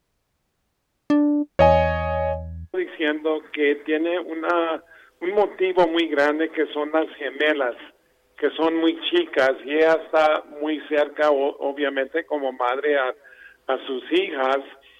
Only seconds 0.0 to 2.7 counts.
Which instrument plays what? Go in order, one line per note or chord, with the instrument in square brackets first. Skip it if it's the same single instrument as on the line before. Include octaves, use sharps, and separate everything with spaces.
[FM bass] D4
[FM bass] E2 [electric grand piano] C#5 D#5 G#5